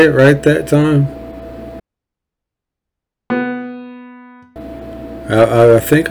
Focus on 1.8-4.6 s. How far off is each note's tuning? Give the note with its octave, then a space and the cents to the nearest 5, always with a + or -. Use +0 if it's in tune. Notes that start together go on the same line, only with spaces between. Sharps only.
B3 +5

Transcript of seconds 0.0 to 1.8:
it right that time?